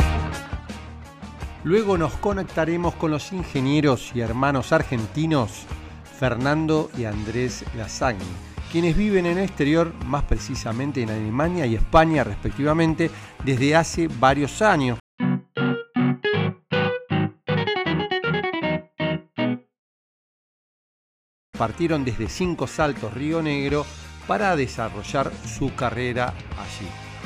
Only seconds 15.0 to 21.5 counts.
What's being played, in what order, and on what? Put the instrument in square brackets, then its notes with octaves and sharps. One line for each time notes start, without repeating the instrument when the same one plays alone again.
[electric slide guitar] C#3 F#3 B3
C#3 F#3 B3 A#4
C#3 F#3 B3
G#4
G#2 D#3 F#3 A#4
G#2 D#3 F#3 B4
G#2 D#3 F#3
G#2 D#3 F#3 B4
A#4
G#4
F#4
E2 D#3 F#3 E4
G#4
F#4
E2 D#3 F#3 A#4
G#4
F#4
E4
E2 D#3 F#3 D#4
E2 D#3 F#3 D#4
B2 G#3 B3 D#4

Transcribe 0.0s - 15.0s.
Luego nos conectaremos con los ingenieros y hermanos argentinos Fernando y Andrés Lasagni quienes viven en el exterior, más precisamente en Alemania y España respectivamente, desde hace varios años.